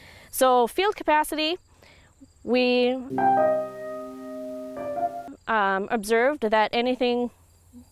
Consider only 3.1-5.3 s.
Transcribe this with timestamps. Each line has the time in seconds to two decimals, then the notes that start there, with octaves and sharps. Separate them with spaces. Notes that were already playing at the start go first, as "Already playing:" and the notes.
Already playing: C3 G3
3.18 G5
3.37 D#5
4.77 D5
4.96 F5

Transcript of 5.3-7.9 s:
um, observed that anything,